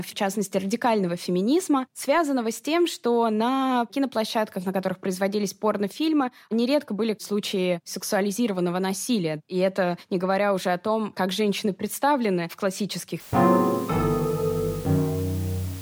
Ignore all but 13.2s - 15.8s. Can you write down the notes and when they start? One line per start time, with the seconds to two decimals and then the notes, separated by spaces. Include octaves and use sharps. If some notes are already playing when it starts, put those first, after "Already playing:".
13.32 A2 C#3 F#3 B3 C4 F4
13.89 G1 D#3 E3 A4 D#6
14.85 F#2 D#3